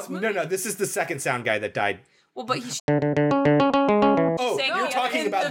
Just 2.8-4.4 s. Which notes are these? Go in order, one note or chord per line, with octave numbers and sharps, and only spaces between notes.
D3
D3
D3
C#4
D3
C#4
C#4
G#3
C#4
E3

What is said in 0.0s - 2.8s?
this movie. no, no, this is the second sound guy that died. Well, but he's